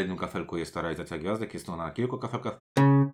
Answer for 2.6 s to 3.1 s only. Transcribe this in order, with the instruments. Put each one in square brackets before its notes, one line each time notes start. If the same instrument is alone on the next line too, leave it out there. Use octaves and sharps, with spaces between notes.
[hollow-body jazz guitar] C#3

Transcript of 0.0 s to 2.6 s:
jednym kafelku jest ta realizacja gwiazdek, jest to na kilku kafelkach